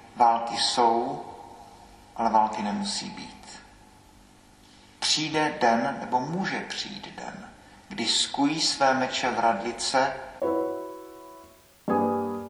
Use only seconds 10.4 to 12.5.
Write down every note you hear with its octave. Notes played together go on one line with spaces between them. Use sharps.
E4 F#4 B4 C#5
G2 G3 A#3 B4 G#5 D#6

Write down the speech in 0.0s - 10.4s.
války jsou, ale války nemusí být. Přijde den, nebo může přijít den, kdy skují své meče v radlice